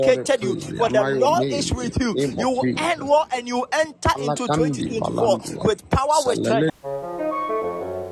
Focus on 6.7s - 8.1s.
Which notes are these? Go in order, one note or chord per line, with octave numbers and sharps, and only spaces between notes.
C#3
F3
D#4
C#6
A3
F2
F#2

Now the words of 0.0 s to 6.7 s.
located you. For the Lord is with you. You will end well and you enter into 2024 with power, with strength,